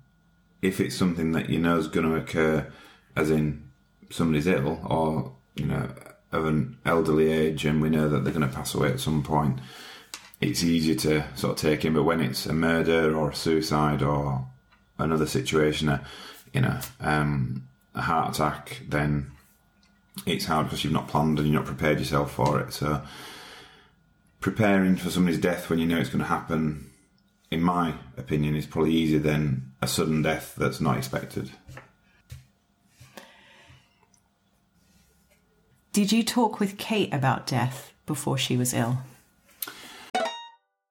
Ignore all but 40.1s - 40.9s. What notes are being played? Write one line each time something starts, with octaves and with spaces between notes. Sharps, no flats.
F#5
E5
A#5